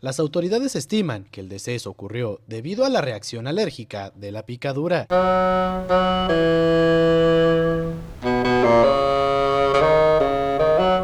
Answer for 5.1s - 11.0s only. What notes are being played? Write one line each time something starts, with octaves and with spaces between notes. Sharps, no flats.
F#3
F#3
E3
B2
B2
A#2
C#3
C#3
D#3
C#3
D#3
F#3